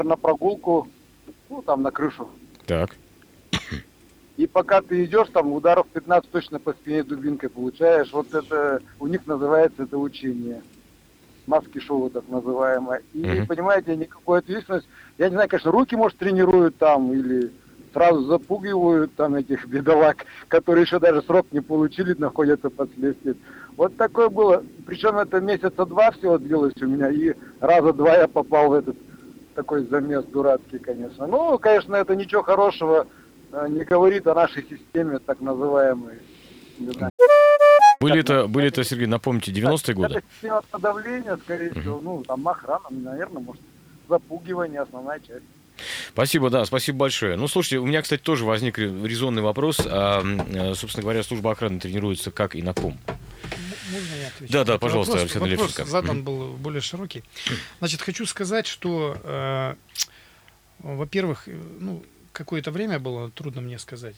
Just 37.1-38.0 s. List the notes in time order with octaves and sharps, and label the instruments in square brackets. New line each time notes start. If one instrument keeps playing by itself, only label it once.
[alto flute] B4
D5
D5
G#5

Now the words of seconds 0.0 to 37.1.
на прогулку, ну, там, на крышу. Так. И пока ты идешь, там, ударов 15 точно по спине дубинкой получаешь. Вот это, у них называется это учение. Маски шоу так называемое. И, mm понимаете, никакой ответственности. Я не знаю, конечно, руки, может, тренируют там, или сразу запугивают там этих бедолаг, которые еще даже срок не получили, находятся под следствием. Вот такое было. Причем это месяца два всего длилось у меня, и раза два я попал в этот такой замес дурацкий, конечно. Ну, конечно, это ничего хорошего э, не говорит о нашей системе, так называемой. Знаю,